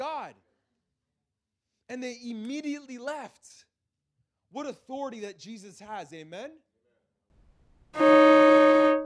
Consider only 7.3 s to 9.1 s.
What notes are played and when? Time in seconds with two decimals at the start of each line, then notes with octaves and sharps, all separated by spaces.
7.98 D#4 C#5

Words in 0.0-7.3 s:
God. And they immediately left. What authority that Jesus has, amen? amen.